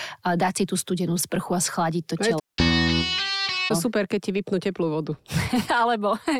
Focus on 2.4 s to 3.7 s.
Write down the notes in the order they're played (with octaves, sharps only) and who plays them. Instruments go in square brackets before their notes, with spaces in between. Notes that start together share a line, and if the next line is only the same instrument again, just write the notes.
[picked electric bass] E2 [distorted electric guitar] F#4
[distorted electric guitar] F#4
G4
F#4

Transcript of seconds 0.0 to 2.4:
a dať si tú studenú sprchu a schladiť to No je telo.